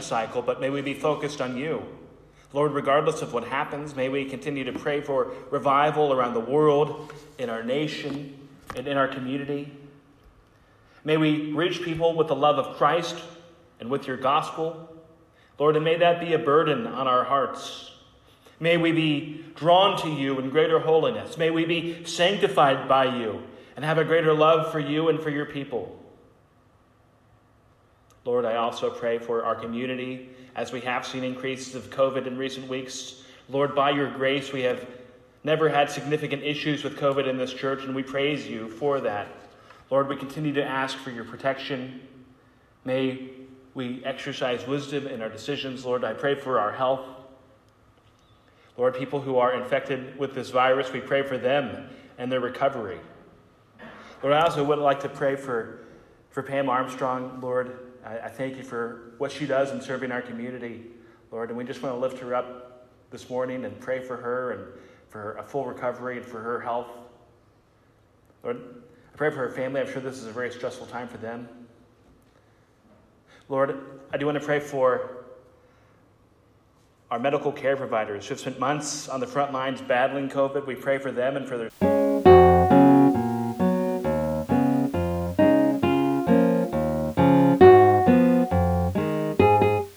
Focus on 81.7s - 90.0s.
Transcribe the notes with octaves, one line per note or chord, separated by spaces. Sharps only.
G#3 C#4
F2 F#4
C#3 F#3 B3
A#2
F#3 B3
D#2
C#3 G#3 B3
F2 F4
C#3 G#3 D#4
C#3 F4
F3 A#3 C#4
D#2
C#3 F3
G#2 F#4
F3 B3
F2
D#3 G#3
G#2 G#4
G#4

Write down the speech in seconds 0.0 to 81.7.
cycle, but may we be focused on you. Lord, regardless of what happens, may we continue to pray for revival around the world, in our nation, and in our community. May we reach people with the love of Christ and with your gospel. Lord, and may that be a burden on our hearts. May we be drawn to you in greater holiness. May we be sanctified by you and have a greater love for you and for your people. Lord, I also pray for our community as we have seen increases of COVID in recent weeks. Lord, by your grace, we have never had significant issues with COVID in this church, and we praise you for that. Lord, we continue to ask for your protection. May we exercise wisdom in our decisions. Lord, I pray for our health. Lord, people who are infected with this virus, we pray for them and their recovery. Lord, I also would like to pray for, for Pam Armstrong, Lord. I, I thank you for what she does in serving our community, Lord. And we just want to lift her up this morning and pray for her and for a full recovery and for her health. Lord, I pray for her family. I'm sure this is a very stressful time for them. Lord, I do want to pray for our medical care providers who have spent months on the front lines battling COVID. We pray for them and for their